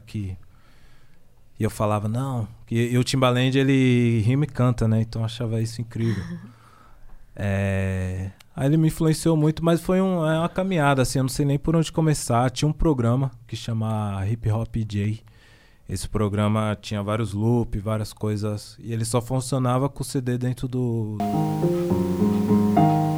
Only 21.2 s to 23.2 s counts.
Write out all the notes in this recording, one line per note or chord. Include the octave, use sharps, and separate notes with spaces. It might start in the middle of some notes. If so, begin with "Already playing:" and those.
Already playing: G#2 F5
D#3
F3
F#2
G#2
G#2
D#3 F5